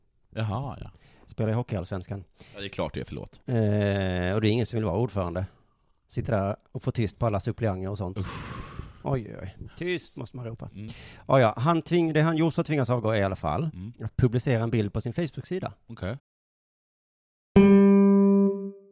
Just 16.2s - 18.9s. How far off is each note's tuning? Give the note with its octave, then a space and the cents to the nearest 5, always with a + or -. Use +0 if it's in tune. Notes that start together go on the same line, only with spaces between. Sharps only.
G3 +20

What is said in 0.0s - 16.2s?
Jaha, ja. Spelar i Hockeyallsvenskan. ja. Det är klart det är, förlåt. Eh, och det är ingen som vill vara ordförande. Sitter där och får tyst på alla suppleanter och sånt. Oj, oj, oj. Tyst måste man ropa. Mm. Ja, ja. Han tving, det han gjort att tvingas avgå i alla fall Mm. att publicera en bild på sin Facebook-sida Okej.